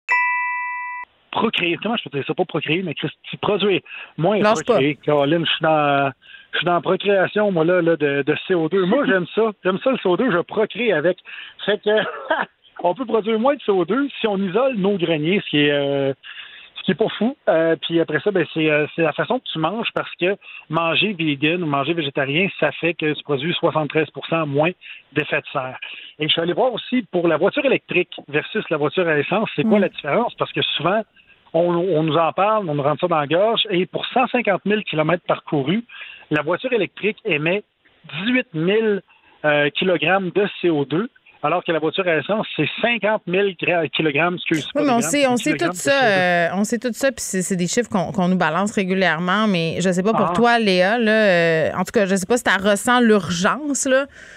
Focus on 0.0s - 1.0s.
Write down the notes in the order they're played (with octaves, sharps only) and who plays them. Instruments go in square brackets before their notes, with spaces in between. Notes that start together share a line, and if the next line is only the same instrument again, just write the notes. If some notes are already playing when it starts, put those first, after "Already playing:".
[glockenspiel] B5 B6 D7 E7